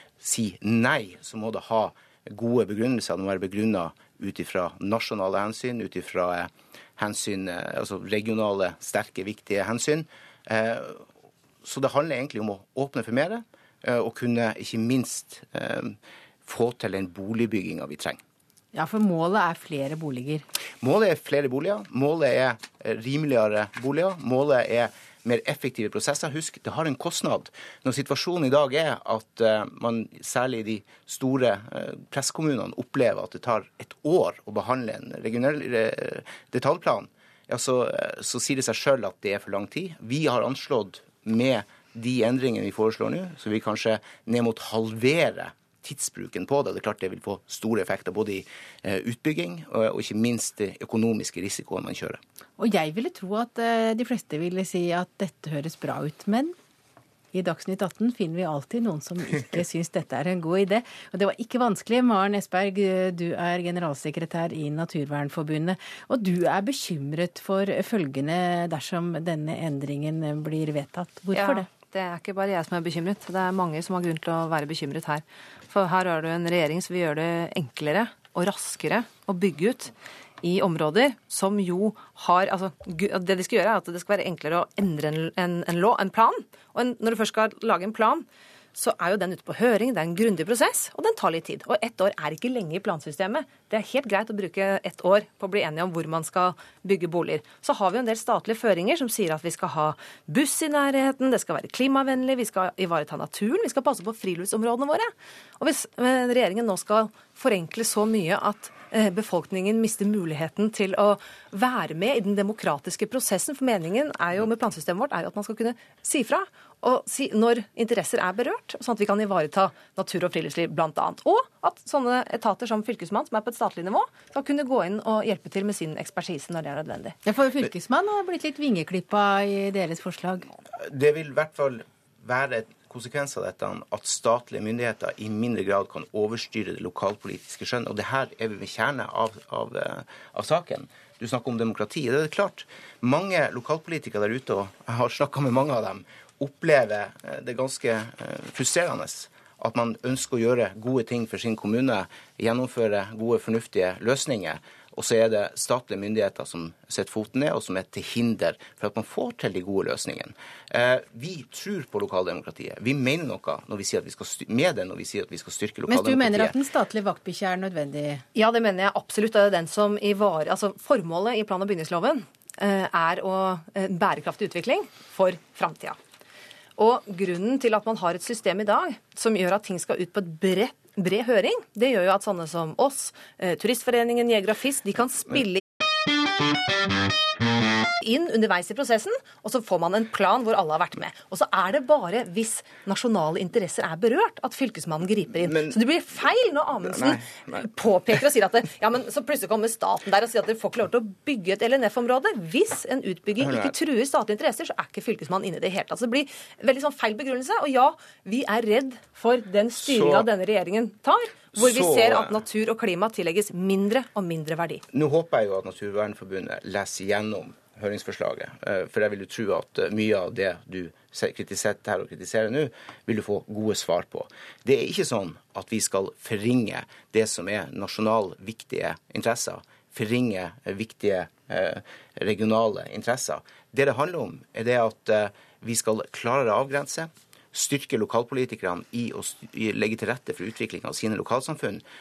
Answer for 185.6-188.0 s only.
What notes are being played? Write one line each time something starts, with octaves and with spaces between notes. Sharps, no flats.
D#5
D4
G4
D3
F#5
G3
G2
D#5
A#2
A2
F5